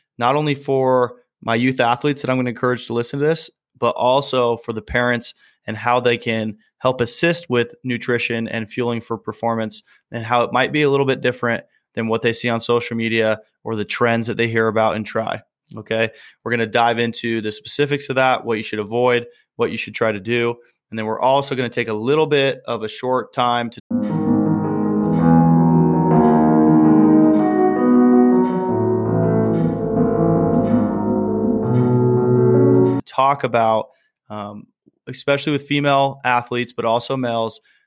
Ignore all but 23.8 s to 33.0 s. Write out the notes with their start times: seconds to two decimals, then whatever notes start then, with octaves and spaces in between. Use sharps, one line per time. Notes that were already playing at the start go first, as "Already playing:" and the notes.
23.91 G#2
24.10 D#3
24.27 G#2
24.46 D#3
24.64 G#3
24.83 G#3
25.01 E2
25.19 E2
25.38 E2
25.56 F#3
25.74 D#3
25.93 F#3
26.11 D#2
26.29 D#4
26.48 D#3
26.67 D#3
26.84 G#3
27.03 D#4
27.21 G#3
27.39 F#4
27.58 F#4
27.76 B3
27.95 F#4
28.12 F#4
28.32 F#3
28.50 F#3
28.68 A2
28.86 F#3
29.05 A1
29.23 A3
29.42 E3
29.60 G#1
29.79 A3
29.96 G#1
30.15 E3
30.34 F#2
30.52 G#2
30.70 G#2
30.89 F#3
31.07 G#2
31.25 A3
31.44 G#2
31.63 B2
31.80 B2
31.99 A3
32.17 B2
32.36 A3
32.54 C#4
32.73 F#3